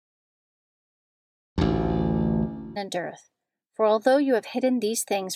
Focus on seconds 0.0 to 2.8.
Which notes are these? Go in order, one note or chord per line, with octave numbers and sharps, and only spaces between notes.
A1 D2